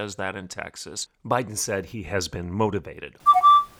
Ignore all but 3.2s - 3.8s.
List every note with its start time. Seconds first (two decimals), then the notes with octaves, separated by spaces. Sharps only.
3.26 D6
3.34 F#5
3.42 D6